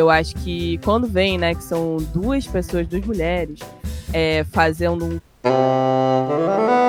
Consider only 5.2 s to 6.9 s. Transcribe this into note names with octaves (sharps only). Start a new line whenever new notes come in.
B2
C3
D3
E3
G3
A3
B3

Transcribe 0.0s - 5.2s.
eu acho que quando vem, né, que são duas pessoas, duas mulheres, é, fazendo um